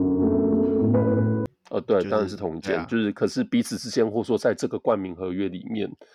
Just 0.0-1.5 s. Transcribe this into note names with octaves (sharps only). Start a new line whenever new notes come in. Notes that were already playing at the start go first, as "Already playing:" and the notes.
Already playing: F#2 D3
A3
A3
A2
B4
A2